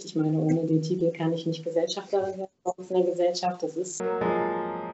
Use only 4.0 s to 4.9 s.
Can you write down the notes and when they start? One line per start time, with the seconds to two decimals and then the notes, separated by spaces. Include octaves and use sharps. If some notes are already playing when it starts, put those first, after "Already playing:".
Already playing: F#3 A#3
4.21 F3 G#3